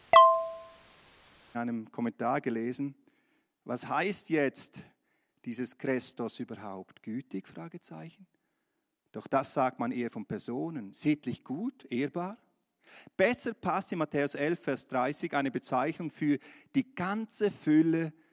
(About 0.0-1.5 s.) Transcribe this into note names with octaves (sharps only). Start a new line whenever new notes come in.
E5 C6